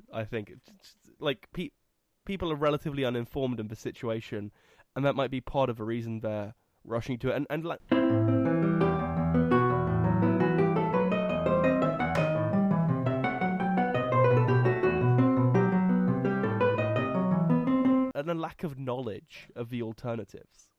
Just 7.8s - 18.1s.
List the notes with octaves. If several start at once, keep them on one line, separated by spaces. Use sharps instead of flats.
C4 E4
A2
C4
E3
G3
E2 G4
E2
E2
B3
B2 F#4
E2
A2
F#3
B3 E4
E3 F#4
G2 G4
A3 A4
F#3 B4
A3 D#5
E2 D#5
G3 C5
C4 D#5
D#3 E5
E2 F#5
D#3 D#5
A2
G3
E3
C3
C3 E5
A3 F#5
F#3 F#5
F#3 G5
B3 F#5
C3 D#5
B2 C5
B4
B2
A4
B2 G4
A3 F#4
E2 F#4
B2
C4
B2
F#3 G4
F#3
B3
C3
G3 G4
A2 A4
A2 B4
A2 D#5
C3 D#5
F#3
E3
B3
C4
C4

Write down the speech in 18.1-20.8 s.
and a lack of knowledge of the alternatives.